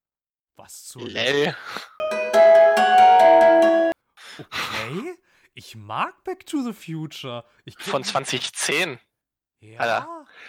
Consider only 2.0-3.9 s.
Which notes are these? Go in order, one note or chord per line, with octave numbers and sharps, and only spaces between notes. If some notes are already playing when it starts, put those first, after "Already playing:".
Already playing: D#5
B4
G#4 E5
G#4
C#5 F#5
A#4
E4
E4
C#5